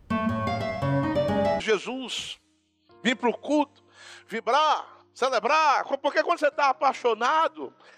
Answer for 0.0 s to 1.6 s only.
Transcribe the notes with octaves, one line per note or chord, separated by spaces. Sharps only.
A3
A2
F5
E5
C#3
D#4
D5
G#3
E5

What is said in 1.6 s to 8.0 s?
Jesus. Vir para o culto, vibrar, celebrar. Porque quando você está apaixonado,